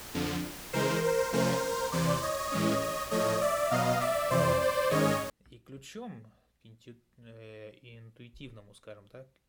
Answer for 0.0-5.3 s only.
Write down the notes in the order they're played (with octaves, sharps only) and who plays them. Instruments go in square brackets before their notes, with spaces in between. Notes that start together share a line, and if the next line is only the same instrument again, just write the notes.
[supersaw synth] F2 D3 F3
C#3 E3 G#3 A#4 C5
A#4 C5
C3 F3 A3 C#4 A#4 C5
E2 C3 E3 C5 D5
C#5 D#5
A2 E3 G#3 C#4
A2 F3 A3 C#5 D#5
D5 E5
B2 F#3 B3 D#5 F5
D5 E5
F2 C3 E3 C5 D5
C5 D5
G#2 D#3 G#3 C#4 C#5 D#5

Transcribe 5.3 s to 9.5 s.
И ключом к э, интуитивному, скажем так,